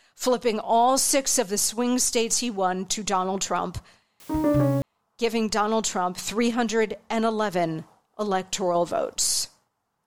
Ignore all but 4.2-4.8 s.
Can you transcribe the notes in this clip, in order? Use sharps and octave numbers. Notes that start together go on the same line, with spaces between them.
D#3 D#4
D4
C3
C#4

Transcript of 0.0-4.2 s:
flipping all six of the swing states he won to Donald Trump,